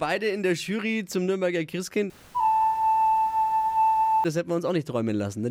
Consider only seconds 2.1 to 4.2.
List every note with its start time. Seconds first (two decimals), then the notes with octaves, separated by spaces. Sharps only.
2.35 B5
2.40 A5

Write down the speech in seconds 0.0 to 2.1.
beide in der Jury zum Nürnberger Christkind,